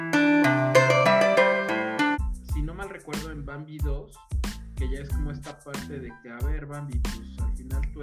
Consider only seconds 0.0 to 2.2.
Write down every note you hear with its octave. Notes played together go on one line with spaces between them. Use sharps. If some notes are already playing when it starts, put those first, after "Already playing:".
Already playing: E3
D4
C3
C3 C5
D5
G3 E5
D5
G3 C5
A2
D4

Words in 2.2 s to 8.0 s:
si no mal recuerdo en Bambi 2, que ya es como esta parte de que, a ver, Bambi, pues al final tú